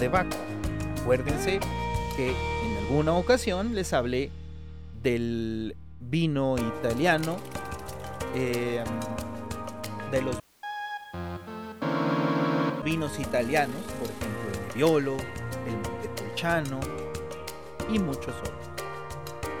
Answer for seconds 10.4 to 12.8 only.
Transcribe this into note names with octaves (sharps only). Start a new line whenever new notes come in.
G#5
F2
A3
D3 E3 A#3 C4 C#4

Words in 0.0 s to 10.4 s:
de Baco. Acuérdense que en alguna ocasión les hablé del vino italiano. Eh, de los